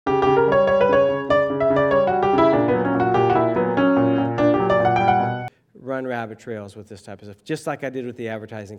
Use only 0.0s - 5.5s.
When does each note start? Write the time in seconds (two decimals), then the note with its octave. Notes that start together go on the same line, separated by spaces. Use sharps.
0.06 C#3 G4
0.22 C#3 G4
0.37 A#4
0.48 G3 C#5
0.67 G3 C#5
0.81 B4
0.89 C#3 C#5
1.09 C#3
1.29 C#3 D5
1.50 C#3
1.60 E5
1.70 C#3
1.76 D5
1.91 G3 C#5
2.07 G3 F#4
2.23 G4
2.33 C#3 E4
2.53 A#2 D4
2.68 B3
2.73 F#3
2.85 C#4
2.95 A#2
3.00 F#4
3.14 A#2 G4
3.30 F#4
3.35 A#2 E4
3.56 F#3 B3
3.77 F#3 C#4
3.97 A#2
4.18 A#2
4.38 A#2 D4
4.54 G4
4.60 F#3
4.70 D5
4.80 A#2 F#5
4.96 G3 G5
5.08 F#5
5.20 B2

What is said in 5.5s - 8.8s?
run rabbit trails with this type of stuff, just like I did with the advertising